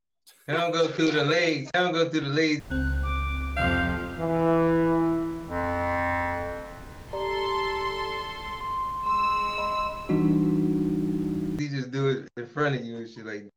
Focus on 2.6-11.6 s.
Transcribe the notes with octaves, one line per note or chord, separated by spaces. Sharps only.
C#2 C4 F#6
D6
F2 C3 F3 F5 G6
E3
F2
G4 A4 D5 A#5 C6
C6
G#3 C6 E6
D#5 B5 C6
E3 G3 D4 D#4 F#4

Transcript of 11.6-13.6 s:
He just do it in front of you and shit like.